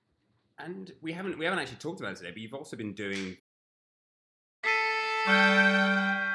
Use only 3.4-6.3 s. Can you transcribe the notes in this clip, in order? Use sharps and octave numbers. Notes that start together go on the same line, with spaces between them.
A4 B6 C7 D#7
G3 G5 C#6 F6 G6